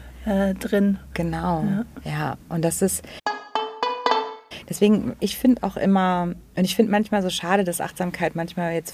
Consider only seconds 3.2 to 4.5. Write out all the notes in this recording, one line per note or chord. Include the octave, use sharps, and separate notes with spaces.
G#4
A4
B4
B4
A4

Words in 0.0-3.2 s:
äh, drin. Genau, ja. ja. Und das ist,